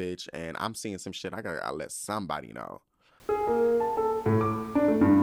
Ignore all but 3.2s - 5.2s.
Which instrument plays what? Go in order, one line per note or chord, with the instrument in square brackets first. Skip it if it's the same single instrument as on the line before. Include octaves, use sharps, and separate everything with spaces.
[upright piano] G#4
A#3
A5
A4
A2
D6
D4
A3
G2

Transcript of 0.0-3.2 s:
bitch, and I'm seeing some shit. I gotta, gotta let somebody know.